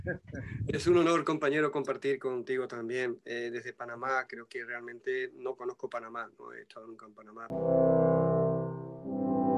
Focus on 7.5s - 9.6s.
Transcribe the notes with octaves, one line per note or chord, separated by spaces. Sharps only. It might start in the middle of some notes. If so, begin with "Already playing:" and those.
Already playing: C2 C3 E3
A1 G2 E3 G3 C4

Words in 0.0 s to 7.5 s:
Es un honor, compañero, compartir contigo también. Eh, desde Panamá, creo que realmente no conozco Panamá, no he estado nunca en Panamá,